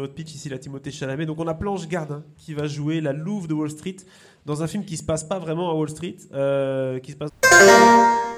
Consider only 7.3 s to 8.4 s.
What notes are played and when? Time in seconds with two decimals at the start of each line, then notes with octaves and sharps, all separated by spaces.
7.43 C5
7.51 F4
7.60 G3
7.68 A#3